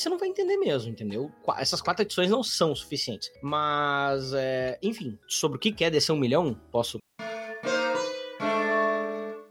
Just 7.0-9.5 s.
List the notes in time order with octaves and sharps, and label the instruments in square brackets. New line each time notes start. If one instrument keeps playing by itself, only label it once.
[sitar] A3
A#3 D#4 C5
B4
G#3 A3 D4